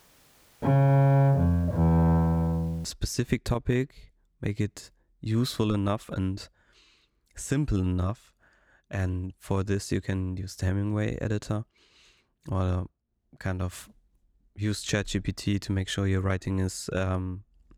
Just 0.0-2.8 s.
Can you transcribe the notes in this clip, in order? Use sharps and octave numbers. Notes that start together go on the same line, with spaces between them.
C#3
F2
E2